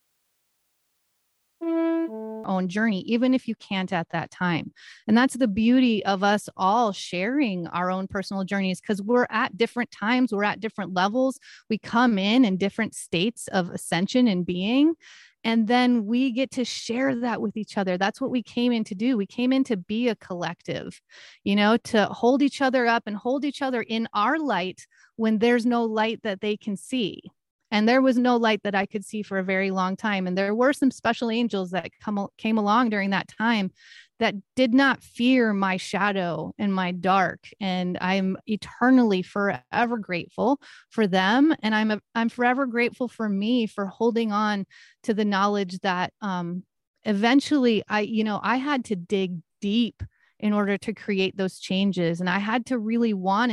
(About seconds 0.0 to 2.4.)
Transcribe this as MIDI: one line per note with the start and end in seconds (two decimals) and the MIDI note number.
1.62 2.07 64
2.08 2.41 57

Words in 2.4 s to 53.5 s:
own journey even if you can't at that time. And that's the beauty of us all sharing our own personal journeys because we're at different times we're at different levels. We come in in different states of ascension and being and then we get to share that with each other. That's what we came in to do. We came in to be a collective you know to hold each other up and hold each other in our light when there's no light that they can see. And there was no light that I could see for a very long time. And there were some special angels that come came along during that time that did not fear my shadow and my dark. And i'm eternally forever grateful for them. And i'm a, i'm forever grateful for me for holding on to the knowledge that um eventually i you know i had to dig deep in order to create those changes. And i had to really want